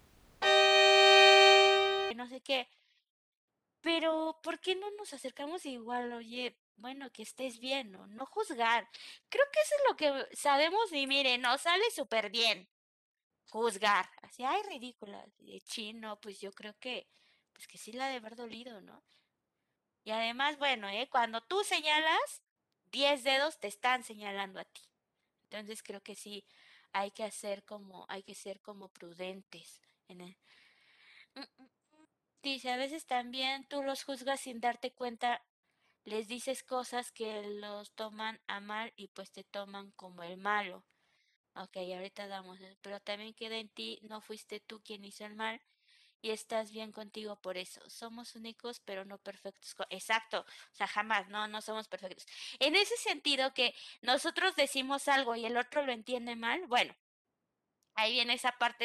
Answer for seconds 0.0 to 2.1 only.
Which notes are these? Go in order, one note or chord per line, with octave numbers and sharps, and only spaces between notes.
G4 D#5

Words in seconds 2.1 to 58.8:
y no sé qué. Pero, ¿por qué no nos acercamos igual? Oye, bueno, que estés bien, ¿no? No juzgar. Creo que eso es lo que sabemos y mire, nos sale súper bien. Juzgar. Así, ay, ridícula. De chino, pues yo creo que, pues que sí la de haber dolido, ¿no? Y además, bueno, ¿eh? Cuando tú señalas, 10 dedos te están señalando a ti. Entonces creo que sí hay que hacer como, hay que ser como prudentes en, e- Mm, mm, mm. Dice, a veces también tú los juzgas sin darte cuenta, les dices cosas que los toman a mal y pues te toman como el malo. Ok, ahorita damos, pero también queda en ti, no fuiste tú quien hizo el mal y estás bien contigo por eso. Somos únicos, pero no perfectos. Exacto, o sea, jamás, no, no somos perfectos. En ese sentido que nosotros decimos algo y el otro lo entiende mal, bueno, ahí viene esa parte